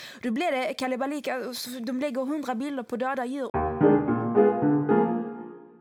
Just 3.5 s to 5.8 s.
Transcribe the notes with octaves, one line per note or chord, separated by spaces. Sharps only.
D#2
D#3 G#3 D4 G#4
A#2
G#3 B3 F4 G#4
D3
F3 A#3 F4 G#4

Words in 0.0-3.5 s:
Då blir det kalibalika. De lägger hundra bilder på döda djur.